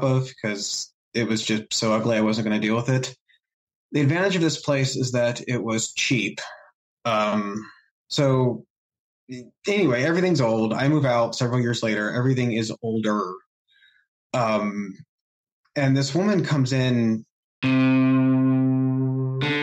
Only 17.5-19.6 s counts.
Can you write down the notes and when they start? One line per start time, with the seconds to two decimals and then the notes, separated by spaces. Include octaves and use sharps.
17.64 C3
19.42 D3